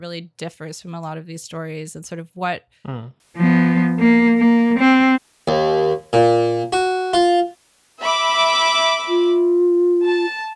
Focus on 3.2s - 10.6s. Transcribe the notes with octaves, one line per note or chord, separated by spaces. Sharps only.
F3 B3
A#3
A#3
C4
D#2
A#2
F#4
F4
E5 B5 D6
F4
A5